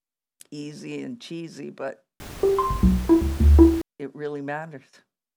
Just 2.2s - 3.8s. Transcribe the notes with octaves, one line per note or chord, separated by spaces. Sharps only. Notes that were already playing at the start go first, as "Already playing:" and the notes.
G4
C6
G1
B1
E4
C#2
D2
E4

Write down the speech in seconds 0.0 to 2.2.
easy and cheesy, but